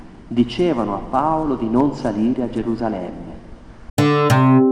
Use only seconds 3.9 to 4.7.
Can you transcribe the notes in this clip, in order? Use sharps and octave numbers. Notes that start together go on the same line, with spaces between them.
D3
C3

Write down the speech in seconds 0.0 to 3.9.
dicevano a Paolo di non salire a Gerusalemme,